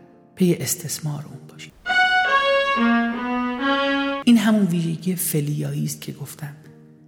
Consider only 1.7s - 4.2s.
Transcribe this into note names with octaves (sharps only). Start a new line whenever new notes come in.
F#5
C#5
A#3
B3
C#4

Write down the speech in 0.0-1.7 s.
پی استثمار اون باشه.